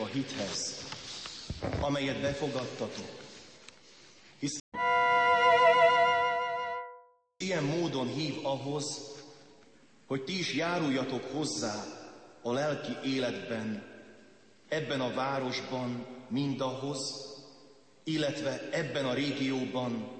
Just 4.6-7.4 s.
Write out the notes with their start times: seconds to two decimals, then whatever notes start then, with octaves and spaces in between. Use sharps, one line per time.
4.77 B4 F5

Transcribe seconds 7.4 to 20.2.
ilyen módon hív ahhoz, hogy ti is járuljatok hozzá a lelki életben, ebben a városban mindahhoz, illetve ebben a régióban,